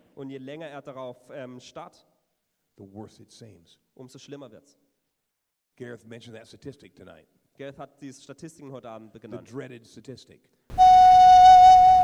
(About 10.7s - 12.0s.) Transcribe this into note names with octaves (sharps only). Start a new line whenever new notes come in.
F#5